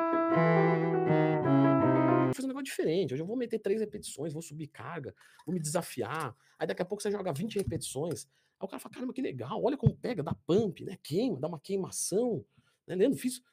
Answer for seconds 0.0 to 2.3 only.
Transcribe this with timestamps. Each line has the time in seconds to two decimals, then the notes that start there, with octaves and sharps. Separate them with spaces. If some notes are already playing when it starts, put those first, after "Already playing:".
Already playing: E4
0.13 E4
0.31 E3 F4
0.43 A4
0.56 G4
0.69 F#4
0.81 G4
0.94 F#4
1.07 D#3
1.45 C#3 E4
1.64 E4
1.82 C3 D#4
1.95 D#4
2.08 F4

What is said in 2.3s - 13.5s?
fazer um negócio diferente. Hoje eu vou meter três repetições, vou subir carga, vou me desafiar. Aí daqui a pouco você joga 20 repetições. Aí o cara fala, caramba, que legal, olha como pega, dá pump, né? Queima, dá uma queimação. Né, Leandro, fiz,